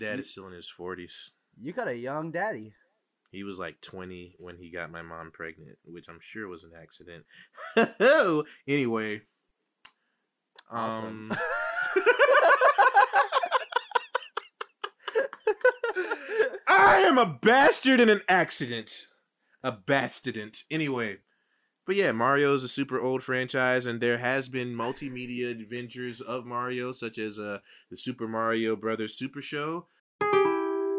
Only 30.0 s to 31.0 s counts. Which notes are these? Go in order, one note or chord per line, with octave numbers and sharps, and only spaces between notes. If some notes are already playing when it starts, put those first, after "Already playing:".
G#4
G4
E4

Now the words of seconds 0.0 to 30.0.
dad is still in his 40s. You got a young daddy. He was like 20 when he got my mom pregnant, which I'm sure was an accident. anyway. Awesome. Um, I am a bastard in an accident. A bastardant. Anyway. But yeah, Mario is a super old franchise, and there has been multimedia adventures of Mario, such as uh, the Super Mario Brothers Super Show,